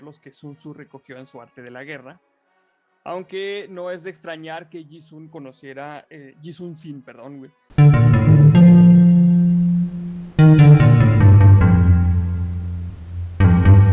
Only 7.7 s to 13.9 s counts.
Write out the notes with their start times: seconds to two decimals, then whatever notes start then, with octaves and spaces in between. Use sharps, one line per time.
7.78 D3
7.94 A#2
8.13 A2
8.27 D#3
8.35 D3
8.55 F3
10.39 D#3
10.59 D3
10.80 A#2
11.00 A2
11.20 G2
11.41 G2
11.61 F2
13.40 G2
13.44 F2
13.65 G2